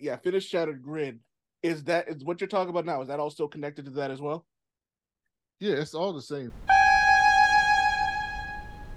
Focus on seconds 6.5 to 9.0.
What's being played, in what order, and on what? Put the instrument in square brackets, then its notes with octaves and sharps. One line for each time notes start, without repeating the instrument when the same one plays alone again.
[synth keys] G5 [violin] G#5